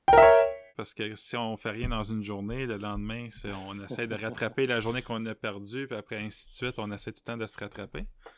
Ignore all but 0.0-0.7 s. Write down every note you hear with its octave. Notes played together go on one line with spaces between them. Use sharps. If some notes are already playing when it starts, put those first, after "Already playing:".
A#4 C#5 E5 G5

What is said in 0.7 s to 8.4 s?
Parce que si on fait rien dans une journée, le lendemain, on essaie de rattraper la journée qu'on a perdue, puis après ainsi de suite, on essaie tout le temps de se rattraper?